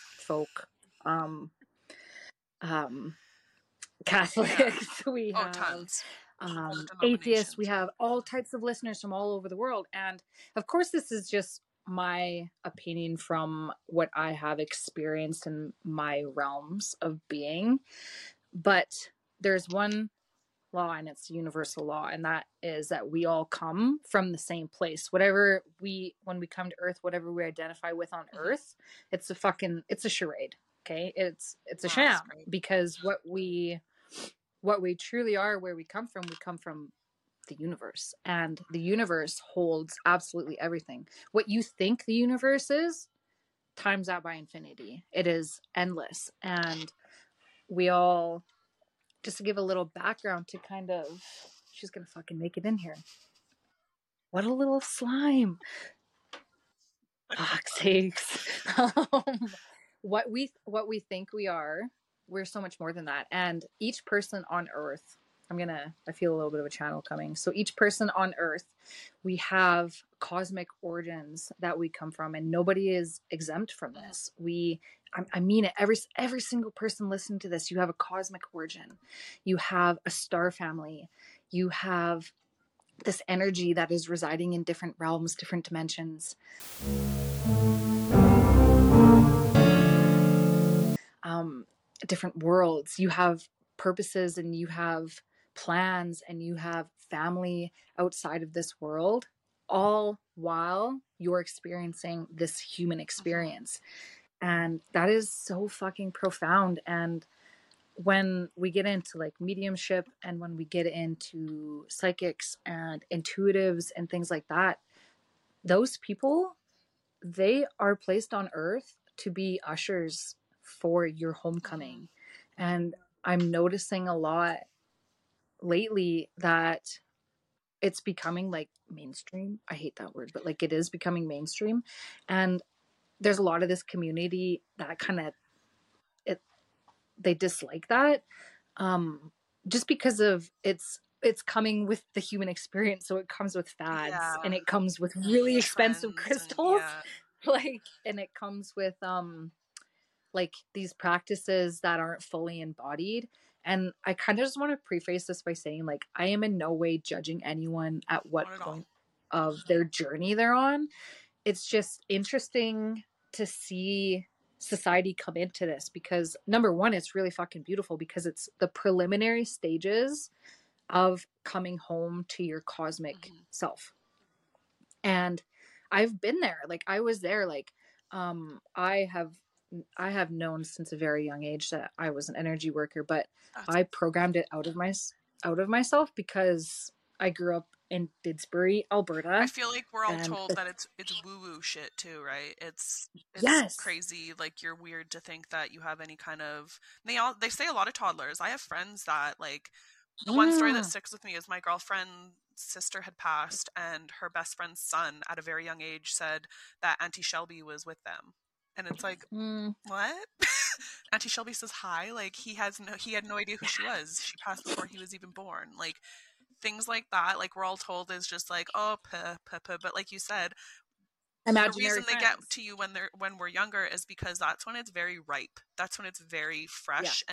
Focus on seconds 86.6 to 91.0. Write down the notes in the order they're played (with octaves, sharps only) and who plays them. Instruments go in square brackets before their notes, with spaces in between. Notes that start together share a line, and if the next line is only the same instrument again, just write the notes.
[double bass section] C#2
A2 A3
G1 D#2 C3 G3 B3
C2 C4
A#1 G#2 D3 A#3
[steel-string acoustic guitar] D3 F3 A3 C#4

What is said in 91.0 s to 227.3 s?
um, different worlds. You have purposes and you have plans and you have family outside of this world all while you're experiencing this human experience. And that is so fucking profound. And when we get into like mediumship and when we get into psychics and intuitives and things like that, those people, they are placed on earth to be ushers for your homecoming. And I'm noticing a lot lately that it's becoming like mainstream. I hate that word, but like it is becoming mainstream. And there's a lot of this community that kind of it they dislike that um just because of it's it's coming with the human experience so it comes with fads yeah. and it comes with really expensive crystals and, yeah. like and it comes with um like these practices that aren't fully embodied and I kind of just want to preface this by saying, like, I am in no way judging anyone at what point of their journey they're on. It's just interesting to see society come into this because number one, it's really fucking beautiful because it's the preliminary stages of coming home to your cosmic mm-hmm. self. And I've been there. Like I was there. Like um I have I have known since a very young age that I was an energy worker, but I programmed it out of my out of myself because I grew up in Didsbury, Alberta. I feel like we're all told that it's it's woo woo shit too, right? It's it's yes. crazy. Like you're weird to think that you have any kind of. They all they say a lot of toddlers. I have friends that like. The yeah. one story that sticks with me is my girlfriend sister had passed and her best friend's son at a very young age said that auntie shelby was with them and it's like mm. what auntie shelby says hi like he has no he had no idea who she was she passed before he was even born like things like that like we're all told is just like oh puh, puh, puh. but like you said Imaginary the reason friends. they get to you when they're when we're younger is because that's when it's very ripe that's when it's very fresh yeah.